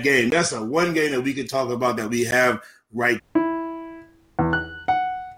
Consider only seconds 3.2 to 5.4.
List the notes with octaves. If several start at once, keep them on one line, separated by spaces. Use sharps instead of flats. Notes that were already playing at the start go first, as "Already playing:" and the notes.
E4
E2
F#6
F#5